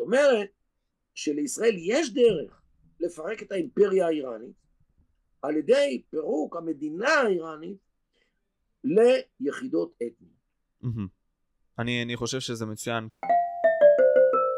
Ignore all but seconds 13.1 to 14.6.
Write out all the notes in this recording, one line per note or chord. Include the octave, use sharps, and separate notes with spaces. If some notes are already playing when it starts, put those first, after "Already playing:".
G5
F5
E5
D5
C5
C5
A#4